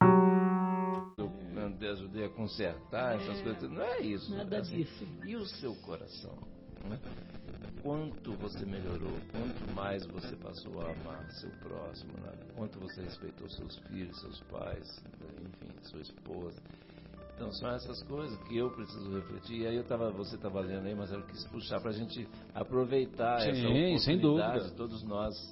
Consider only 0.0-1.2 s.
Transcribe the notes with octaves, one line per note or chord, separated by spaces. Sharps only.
F#3 G3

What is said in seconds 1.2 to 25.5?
eu ajudei a consertar, essas é, coisas. Não é isso. Nada assim. disso. E o seu coração? Né? Quanto você melhorou, quanto mais você passou a amar seu próximo, né? quanto você respeitou seus filhos, seus pais, enfim, sua esposa. Então são essas coisas que eu preciso refletir. E aí eu tava, você estava lendo aí, mas eu quis puxar para a gente aproveitar Sim, essa oportunidade, sem dúvida. todos nós